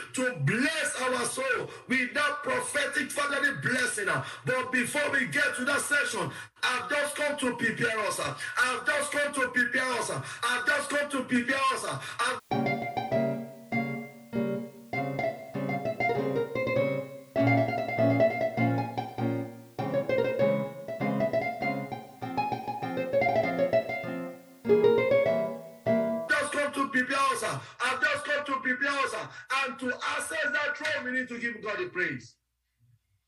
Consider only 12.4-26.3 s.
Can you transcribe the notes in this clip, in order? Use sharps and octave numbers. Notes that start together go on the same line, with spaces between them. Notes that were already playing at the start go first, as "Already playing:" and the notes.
C#3 G3 A#3 G5
F5
F5
G5
C#3 G3 A#3 E5
C#3 G3 A#3 F5
C#3 G3 A#3
C#3 G3 C4 F5
F5
E5
C#3 G3 C4
F5
E5
F5
A#4
C#3 G3 C4 G#4
A#4
C5
C5
C#3 G3 C4 C#5
A#2 F3 A#3 C#4 E5
F5
E5
F5
E5
F5
A#2 F3 A#3 C#4 E5
F5
E5
F5
E5
A#2 F3 A#3 C#4 F5
G#5
G5
A#2 F3 A#3 C#4 G5
C#3 E3 G#3 C4 G5
C#5
C5
A#4
C5
C#3 E3 G#3 C4 C#5
E5
C#3 E3 G#3 C4 F5
E5
E5
F5
C#3 E3 G#3 C4 F5
G5
F3 C4 G5
G#5
G5
G#5
F3 C4 G5
C5
C#5
F5
G5
E5
F3 C4 F5
C#5
E5
F5
F3 C4
E3 G3 A#3 G#4
A#4
C5
C#5
E3 G3 A#3 E5
E3 G3 A#3 E5